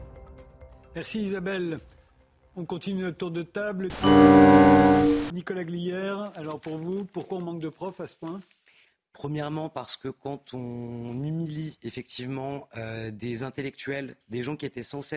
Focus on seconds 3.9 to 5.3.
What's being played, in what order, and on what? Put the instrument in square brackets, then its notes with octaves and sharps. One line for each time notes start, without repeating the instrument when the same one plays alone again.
[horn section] G2 C#3 F#5 [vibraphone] D4 A#4